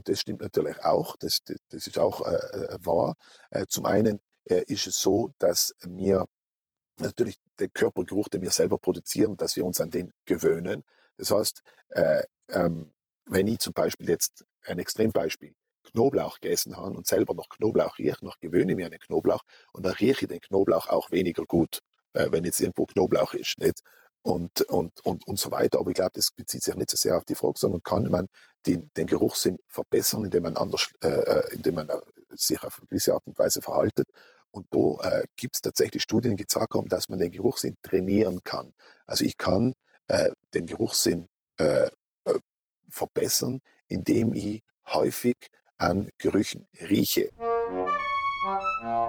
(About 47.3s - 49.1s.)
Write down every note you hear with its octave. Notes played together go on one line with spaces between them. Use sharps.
A#3
F#2
D5
C#6
G3
E6
A#2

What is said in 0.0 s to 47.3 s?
Und das stimmt natürlich auch. Das, das, ist auch äh, äh wahr. Äh, zum einen äh, ist es so, dass wir natürlich den Körpergeruch, den wir selber produzieren, dass wir uns an den gewöhnen. Das heißt, äh, ähm, wenn ich zum Beispiel jetzt ein Extrembeispiel, Knoblauch gegessen habe und selber noch Knoblauch rieche, noch gewöhne ich mir an den Knoblauch und dann rieche ich den Knoblauch auch weniger gut, äh, wenn jetzt irgendwo Knoblauch ist, nicht? Und, und, und, und so weiter. Aber ich glaube, das bezieht sich nicht so sehr auf die Frage, sondern kann man den, den Geruchssinn verbessern, indem man anders, äh, äh indem man äh, sich auf eine gewisse Art und Weise verhaltet. Und da äh, gibt es tatsächlich Studien, die gesagt haben, dass man den Geruchssinn trainieren kann. Also ich kann äh, den Geruchssinn äh, äh verbessern, indem ich häufig an Gerüchen rieche.